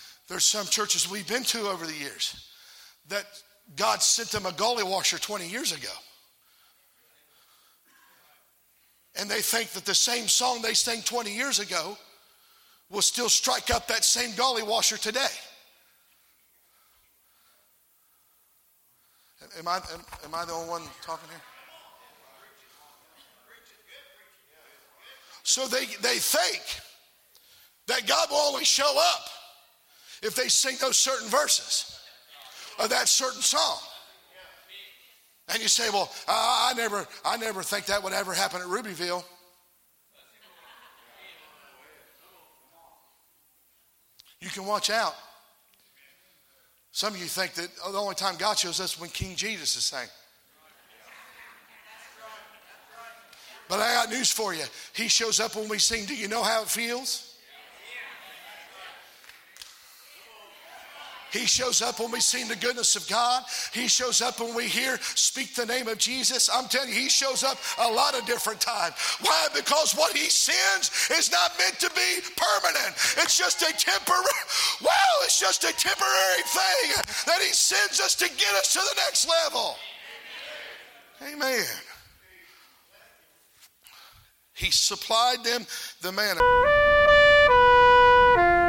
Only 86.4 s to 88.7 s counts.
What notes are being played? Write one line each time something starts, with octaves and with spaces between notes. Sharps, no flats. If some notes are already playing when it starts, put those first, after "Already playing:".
Already playing: B4
D5
D5
B4
F4